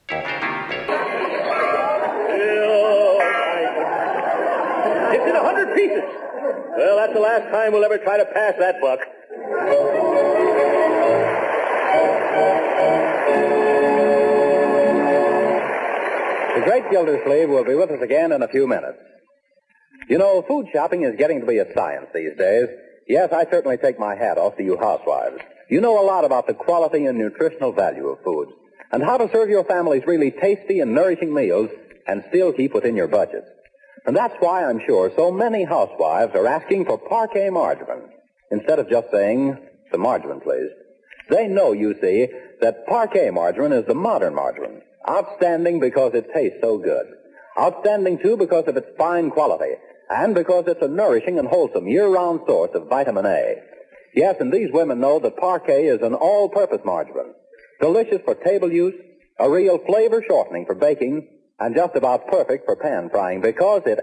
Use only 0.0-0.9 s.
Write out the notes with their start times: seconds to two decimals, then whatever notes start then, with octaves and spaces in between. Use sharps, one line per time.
0.09 D#2 E4 C#5
0.25 C#3 D4 F4 A#4 C5
0.41 C3 D#3 G3 A#3 E4 F4
0.69 B1 E4 C#5